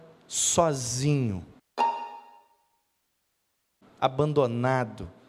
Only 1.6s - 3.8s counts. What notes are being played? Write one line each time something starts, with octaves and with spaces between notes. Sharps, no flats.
D5 G#5 A#5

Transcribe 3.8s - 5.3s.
abandonado.